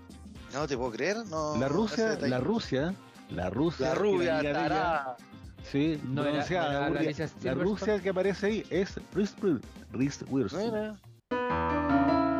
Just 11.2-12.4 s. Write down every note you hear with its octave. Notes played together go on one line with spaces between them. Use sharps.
B3
E2
D4
C#3
E4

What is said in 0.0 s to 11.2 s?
no te puedo creer, no. La Rusia, la Rusia, la Rusia, La rubia, ella, tarada. Sí, No era- pronunciada, no era la Alicia la. Rusia que aparece ahí es Reese, Reese Witherspoon.